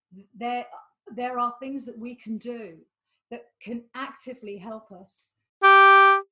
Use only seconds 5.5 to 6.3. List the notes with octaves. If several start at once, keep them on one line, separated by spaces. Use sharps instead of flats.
G4